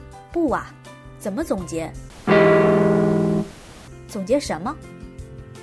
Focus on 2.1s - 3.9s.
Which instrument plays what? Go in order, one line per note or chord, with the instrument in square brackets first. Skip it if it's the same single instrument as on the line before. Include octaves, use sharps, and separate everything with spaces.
[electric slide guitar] G#2 E3 G#3 G4 D#5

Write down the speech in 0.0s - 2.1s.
：“不啊，怎么总结？